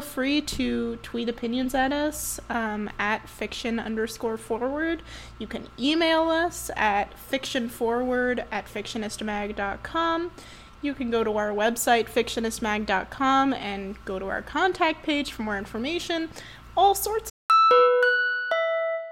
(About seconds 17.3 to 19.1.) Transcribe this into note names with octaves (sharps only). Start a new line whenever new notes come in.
E6
B4
F#6
E5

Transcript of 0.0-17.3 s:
free to tweet opinions at us um, at fiction underscore forward. You can email us at fictionforward at fictionistmag.com. You can go to our website, fictionistmag.com, and go to our contact page for more information. All sorts